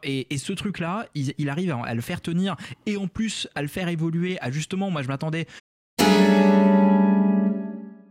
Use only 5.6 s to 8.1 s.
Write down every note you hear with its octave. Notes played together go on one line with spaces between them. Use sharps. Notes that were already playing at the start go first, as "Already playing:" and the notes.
F#3 G3 A3 C#4 D4 G#4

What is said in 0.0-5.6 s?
Et, et ce truc-là, il, arrive à, le faire tenir et en plus à le faire évoluer. À justement, moi je m'attendais